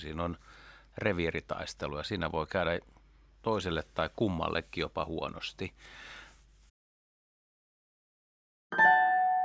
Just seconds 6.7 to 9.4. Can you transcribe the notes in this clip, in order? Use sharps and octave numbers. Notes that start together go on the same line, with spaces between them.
G6
A5
F#5